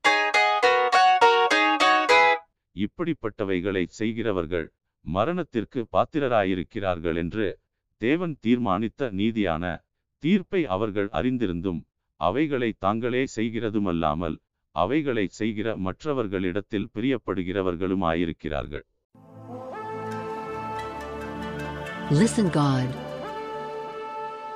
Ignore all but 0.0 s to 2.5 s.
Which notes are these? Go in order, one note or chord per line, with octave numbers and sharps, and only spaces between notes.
D#4 G#4 C#5 G#5
G#4 D#5 F#5
B3 F#4 A#4
F#4 C#5 F#5
F#4 A#4 C#5
D#4 G#4 C#5
D#4 F#4 C#5 F#5
E4 G#4 B4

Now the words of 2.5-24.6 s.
இப்படிப்பட்டவைகளை செய்கிறவர்கள். மரணத்திற்கு பாத்திரராயிருக்கிறார்கள் என்று தேவன் தீர்மானித்த நீதியான தீர்ப்பை அவர்கள் அறிந்திருந்தும் அவைகளை தாங்களே செய்கிறதுமல்லாமல் அவைகளை செய்கிற மற்றவர்களிடத்தில் பிரியப்படுகிறவர்களுமாயிருக்கிறார்கள் Listen God.